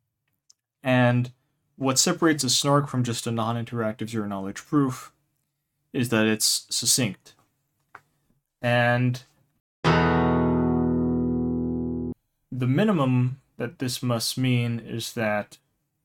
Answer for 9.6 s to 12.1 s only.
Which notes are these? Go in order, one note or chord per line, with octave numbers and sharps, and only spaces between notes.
E2 B2 D#4 F#4 A4 A#4